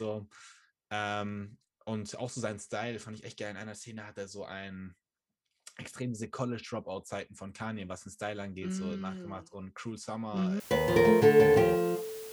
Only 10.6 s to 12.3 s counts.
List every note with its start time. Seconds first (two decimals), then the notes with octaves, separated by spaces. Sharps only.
10.71 D#2 B4
10.88 F3
10.96 A#4
11.05 A3
11.22 D3 A4
11.40 D#2 A4
11.56 F3 G4